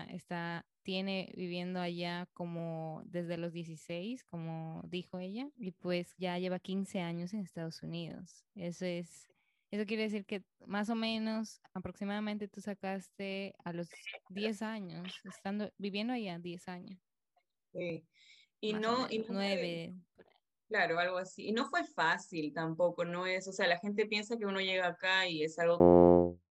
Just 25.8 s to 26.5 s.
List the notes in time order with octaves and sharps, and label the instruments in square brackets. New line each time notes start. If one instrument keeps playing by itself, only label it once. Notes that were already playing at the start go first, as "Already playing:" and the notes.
Already playing: [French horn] F2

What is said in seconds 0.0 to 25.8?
está tiene viviendo allá como desde los 16, como dijo ella, y pues ya lleva 15 años en Estados Unidos. Eso es, eso quiere decir que más o menos aproximadamente tú sacaste a los 10 años, estando viviendo allá 10 años. Sí. Y no, y no 9. Claro, algo así. Y no fue fácil tampoco, no es, o sea, la gente piensa que uno llega acá y es algo